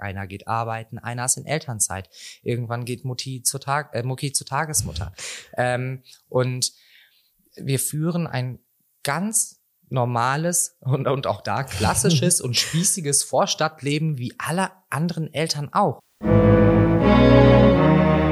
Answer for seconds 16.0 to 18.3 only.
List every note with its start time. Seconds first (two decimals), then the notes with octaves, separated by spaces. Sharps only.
16.24 A1 G#2 E3
16.99 B1 B2 G#3 C#4
17.73 D#2 D#3 F#3